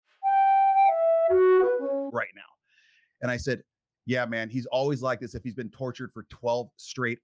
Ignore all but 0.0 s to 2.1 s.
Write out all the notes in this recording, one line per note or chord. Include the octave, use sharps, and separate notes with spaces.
G5
E5
F#4
B4
C#4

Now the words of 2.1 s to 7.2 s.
right now? And I said, yeah, man, he's always like this if he's been tortured for 12 straight